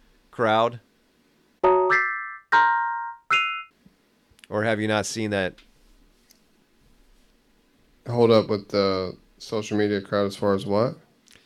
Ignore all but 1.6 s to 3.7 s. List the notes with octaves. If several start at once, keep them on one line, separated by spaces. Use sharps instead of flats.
F#4 C#5 E5 A5 A#5 D#6
D6 E6 G6 A6 B6 C7
A#5 C6 F6 G6 A#6
E6 F#6 C7 D#7 F7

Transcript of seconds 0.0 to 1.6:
crowd,